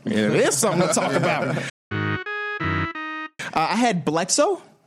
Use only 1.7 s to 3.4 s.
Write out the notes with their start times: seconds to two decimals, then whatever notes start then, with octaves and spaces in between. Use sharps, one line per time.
1.91 G#2 D#3 F#4
2.26 G#4
2.60 F#2 D#3 E4
2.95 D#4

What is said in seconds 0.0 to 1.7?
It is something to talk about.